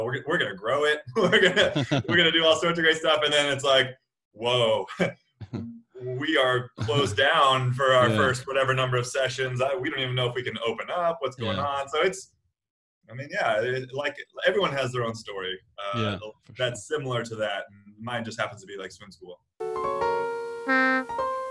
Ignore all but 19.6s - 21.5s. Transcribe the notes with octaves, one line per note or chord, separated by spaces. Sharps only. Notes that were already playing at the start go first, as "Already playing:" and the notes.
Already playing: F#4 A4 A5
C6
C#5 C#6
A#4 A#5
C4
A#5
C5 C6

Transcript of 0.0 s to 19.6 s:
We're, we're gonna grow it. we're gonna we're gonna do all sorts of great stuff. And then it's like, whoa. We are closed down for our Yeah. first whatever number of sessions. I, we don't even know if we can open up. What's going Yeah. on? So it's, I mean, yeah, it, like everyone has their own story. Uh, Yeah, for sure. that's similar to that. Mine just happens to be like swim school.